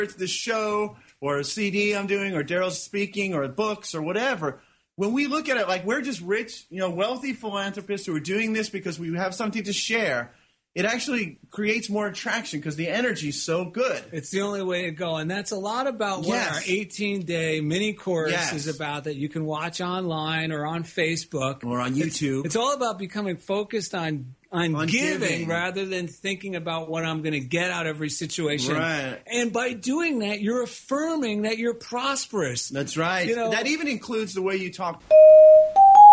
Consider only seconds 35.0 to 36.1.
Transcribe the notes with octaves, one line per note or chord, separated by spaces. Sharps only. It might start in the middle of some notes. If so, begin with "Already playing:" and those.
D#5
G5
G#5